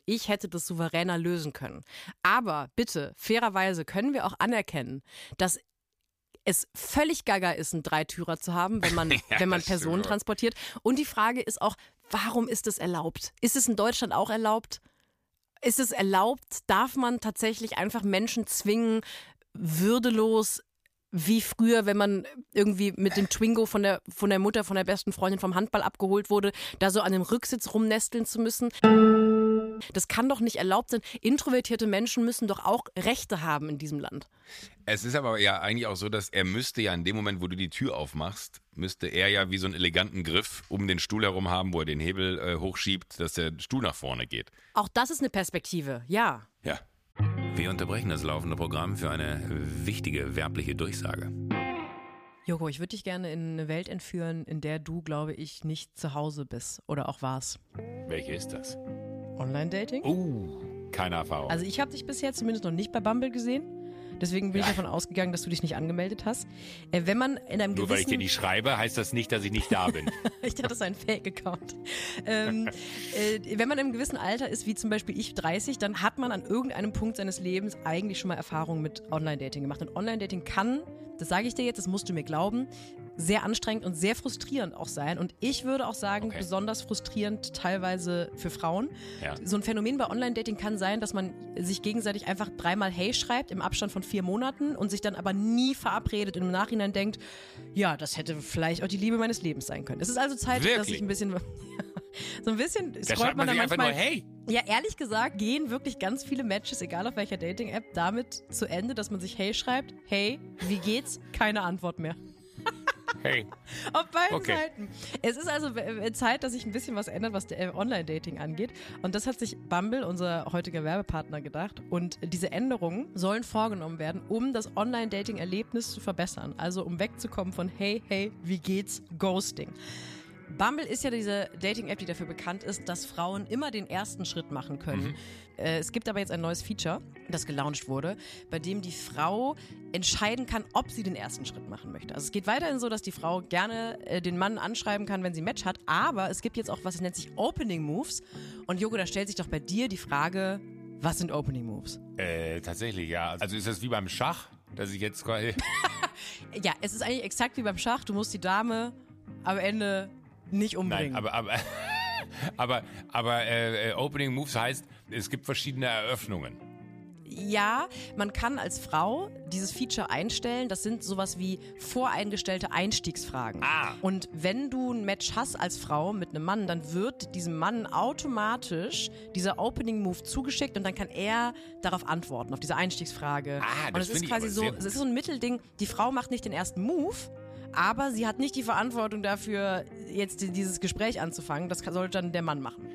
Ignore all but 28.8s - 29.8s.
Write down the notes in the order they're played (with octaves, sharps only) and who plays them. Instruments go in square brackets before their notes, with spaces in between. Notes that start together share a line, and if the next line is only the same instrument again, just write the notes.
[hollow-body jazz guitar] A3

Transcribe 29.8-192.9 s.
Das kann doch nicht erlaubt sein. Introvertierte Menschen müssen doch auch Rechte haben in diesem Land. Es ist aber ja eigentlich auch so, dass er müsste ja in dem Moment, wo du die Tür aufmachst, müsste er ja wie so einen eleganten Griff um den Stuhl herum haben, wo er den Hebel äh, hochschiebt, dass der Stuhl nach vorne geht. Auch das ist eine Perspektive, ja. Wir unterbrechen das laufende Programm für eine wichtige werbliche Durchsage. Joko, ich würde dich gerne in eine Welt entführen, in der du, glaube ich, nicht zu Hause bist oder auch warst. Welche ist das? Online-Dating? Uh, keine Erfahrung. Also ich habe dich bisher zumindest noch nicht bei Bumble gesehen. Deswegen bin ich Ja. davon ausgegangen, dass du dich nicht angemeldet hast. Äh, wenn man in einem Nur weil ich gewissen dir nicht schreibe, heißt das nicht, dass ich nicht da bin. ich dachte, das ist ein Fake-Account. Ähm, äh, wenn man im gewissen Alter ist, wie zum Beispiel ich 30, dann hat man an irgendeinem Punkt seines Lebens eigentlich schon mal Erfahrungen mit Online-Dating gemacht. Und Online-Dating kann, das sage ich dir jetzt, das musst du mir glauben, sehr anstrengend und sehr frustrierend auch sein. Und ich würde auch sagen, Okay. besonders frustrierend teilweise für Frauen. Ja. So ein Phänomen bei Online-Dating kann sein, dass man sich gegenseitig einfach dreimal Hey schreibt im Abstand von vier Monaten und sich dann aber nie verabredet und im Nachhinein denkt, ja, das hätte vielleicht auch die Liebe meines Lebens sein können. Es ist also Zeit, dass Wirklich? ich ein bisschen, so ein bisschen Da scrollt man man dann manchmal. nur, hey. Ja, ehrlich gesagt gehen wirklich ganz viele Matches, egal auf welcher Dating-App, damit zu Ende, dass man sich Hey schreibt, Hey, wie geht's? Keine Antwort mehr. Hey. Auf beiden Okay. Seiten. Es ist also Zeit, dass sich ein bisschen was ändert, was äh, Online-Dating angeht. Und das hat sich Bumble, unser heutiger Werbepartner, gedacht. Und diese Änderungen sollen vorgenommen werden, um das Online-Dating-Erlebnis zu verbessern. Also um wegzukommen von Hey, hey, wie geht's? Ghosting. Bumble ist ja diese Dating-App, die dafür bekannt ist, dass Frauen immer den ersten Schritt machen können. Mhm. Äh, es gibt aber jetzt ein neues Feature, das gelauncht wurde, bei dem die Frau entscheiden kann, ob sie den ersten Schritt machen möchte. Also es geht weiterhin so, dass die Frau gerne äh, den Mann anschreiben kann, wenn sie ein Match hat, aber es gibt jetzt auch was, das nennt sich Opening Moves. Und Jogo, da stellt sich doch bei dir die Frage, was sind Opening Moves? Äh, tatsächlich, ja. Also ist das wie beim Schach, dass ich jetzt quasi. ja, es ist eigentlich exakt wie beim Schach. Du musst die Dame am Ende nicht umbringen. Nein, aber, aber, aber, aber äh, äh, Opening Moves heißt, es gibt verschiedene Eröffnungen ja, man kann als Frau dieses Feature einstellen. Das sind sowas wie voreingestellte Einstiegsfragen. Ah. Und wenn du ein Match hast als Frau mit einem Mann, dann wird diesem Mann automatisch dieser Opening Move zugeschickt und dann kann er darauf antworten, auf diese Einstiegsfrage. Ah, das und es ist quasi so, es ist so ein Mittelding. Die Frau macht nicht den ersten Move, aber sie hat nicht die Verantwortung dafür, jetzt dieses Gespräch anzufangen. Das sollte dann der Mann machen.